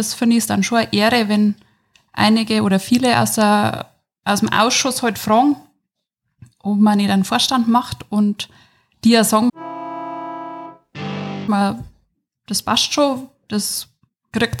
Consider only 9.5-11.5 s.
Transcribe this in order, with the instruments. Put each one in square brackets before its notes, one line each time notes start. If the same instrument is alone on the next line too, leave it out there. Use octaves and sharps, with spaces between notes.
[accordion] C#3 F3 E4
[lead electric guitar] G2 D3 [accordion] E3 A3 C4